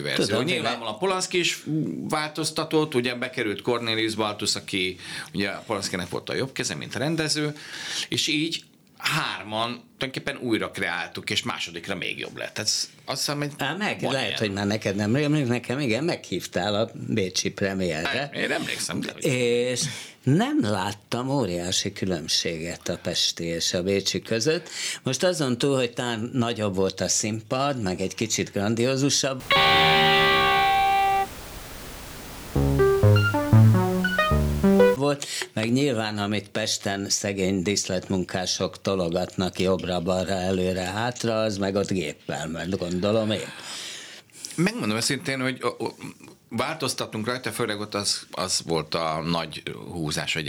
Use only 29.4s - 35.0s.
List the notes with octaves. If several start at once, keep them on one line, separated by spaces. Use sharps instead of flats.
G4 C#5
C#2
G4
G#2
F6
D4
A2
F#3
F#6
D#5
D2
G3
B4